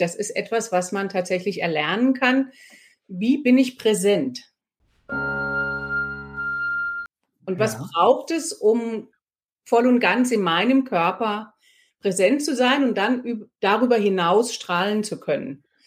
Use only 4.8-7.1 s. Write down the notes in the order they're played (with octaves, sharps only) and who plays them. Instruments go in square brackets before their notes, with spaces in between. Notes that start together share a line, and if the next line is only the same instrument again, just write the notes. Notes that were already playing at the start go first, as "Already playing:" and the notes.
[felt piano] C#2 C#5 [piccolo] F6
[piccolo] F6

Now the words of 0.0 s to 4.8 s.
Das ist etwas, was man tatsächlich erlernen kann. Wie bin ich präsent?